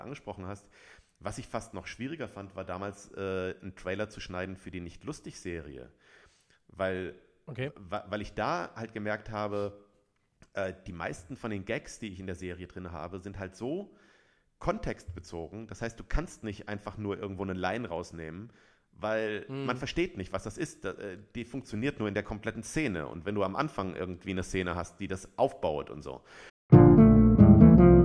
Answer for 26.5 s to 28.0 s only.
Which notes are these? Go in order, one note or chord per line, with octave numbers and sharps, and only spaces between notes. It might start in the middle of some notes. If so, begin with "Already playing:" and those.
G1 A#2 D3 F3
A#1 A3
D#2 A2 G3 G#3
D2 E3 A3 A#3
C2 F3